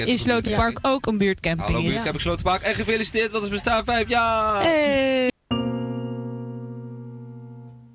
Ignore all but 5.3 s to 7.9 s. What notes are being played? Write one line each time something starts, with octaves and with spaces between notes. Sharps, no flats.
B2 A#3 C4 D6 F7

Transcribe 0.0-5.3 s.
heeft In ook een Sloterpark buurtcamping. ook een buurtcamping Hallo buurtcamping Slotenpark. En gefeliciteerd, want het bestaan vijf jaar. Hey.